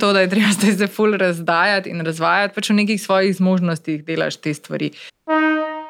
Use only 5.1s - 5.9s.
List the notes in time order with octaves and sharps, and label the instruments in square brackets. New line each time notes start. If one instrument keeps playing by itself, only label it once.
[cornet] D#4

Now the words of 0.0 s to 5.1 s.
to, da je treba zdaj se ful razdajati in razvajati, pač v nekih svojih zmožnostih delaš te stvari.